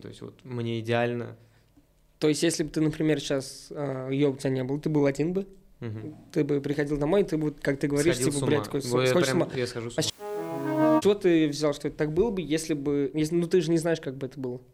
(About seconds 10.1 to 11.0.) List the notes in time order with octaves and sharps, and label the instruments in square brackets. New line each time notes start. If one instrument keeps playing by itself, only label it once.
[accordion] G#3
E3
C#3
D#4
A#3